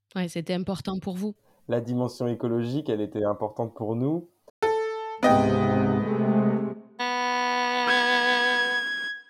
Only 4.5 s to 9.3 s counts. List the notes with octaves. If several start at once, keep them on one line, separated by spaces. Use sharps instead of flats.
A4
C#2 G#2 C3 B3 D#5 G5
C3 G#3 A3
B3
G#6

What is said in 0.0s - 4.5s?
Ouais, c'était important pour vous. La dimension écologique, elle était importante pour nous